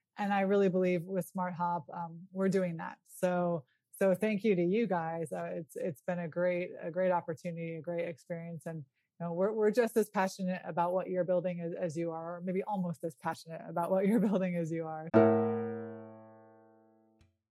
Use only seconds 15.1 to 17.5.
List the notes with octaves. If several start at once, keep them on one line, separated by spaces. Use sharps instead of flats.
A2 E4 A#4 F#5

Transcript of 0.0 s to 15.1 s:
and I really believe with Smart Hop, um, we're doing that. So so thank you to you guys. Uh, it's it's been a great a great opportunity, a great experience, and you know we're we're just as passionate about what you're building as, as you are, or maybe almost as passionate about what you're building as you are.